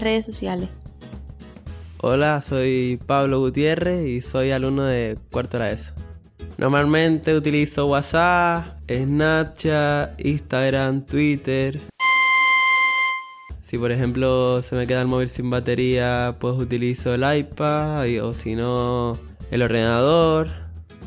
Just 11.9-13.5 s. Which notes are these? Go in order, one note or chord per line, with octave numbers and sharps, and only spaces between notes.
C6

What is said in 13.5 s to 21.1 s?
Si por ejemplo se me queda el móvil sin batería, pues utilizo el iPad o si no el ordenador.